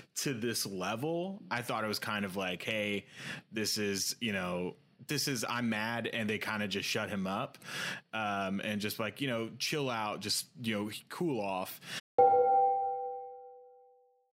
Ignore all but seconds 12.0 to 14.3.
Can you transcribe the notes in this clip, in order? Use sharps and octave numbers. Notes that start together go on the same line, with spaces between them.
B4 G5